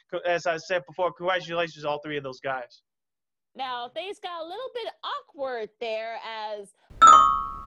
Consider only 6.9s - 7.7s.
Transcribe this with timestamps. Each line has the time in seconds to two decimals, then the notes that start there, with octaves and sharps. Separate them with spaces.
7.02 E6
7.07 D#6
7.13 C#6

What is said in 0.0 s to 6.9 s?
as I said before, congratulations all three of those guys. Now things got a little bit awkward there as